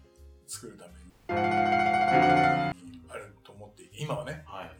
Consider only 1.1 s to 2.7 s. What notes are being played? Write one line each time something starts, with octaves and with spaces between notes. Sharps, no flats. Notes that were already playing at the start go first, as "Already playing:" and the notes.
G#2 F3 F5
F#5
F5
F#5
F5
F#5
F5
F#5
F5
F#5
F5
F#5
F2 D3 F#3 F5
F#5
F5
F#5
F5